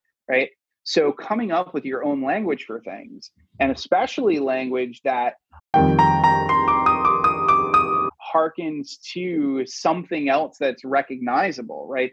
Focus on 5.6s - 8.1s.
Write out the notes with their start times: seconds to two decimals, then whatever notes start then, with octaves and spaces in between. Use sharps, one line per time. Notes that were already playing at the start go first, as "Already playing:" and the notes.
5.74 F2 D#3 G3 G5
5.99 A#5
6.24 A#5
6.49 C6
6.68 D6
6.86 D#6
7.05 D6
7.24 D#6
7.48 D6
7.74 D#6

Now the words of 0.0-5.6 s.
right? So coming up with your own language for things, and especially language that